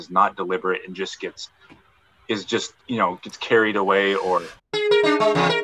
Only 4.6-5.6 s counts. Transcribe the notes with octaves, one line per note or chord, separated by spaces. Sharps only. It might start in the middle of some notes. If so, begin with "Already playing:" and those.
G#4
A#4
D4 D#4
G#3
E2 C#3
A#4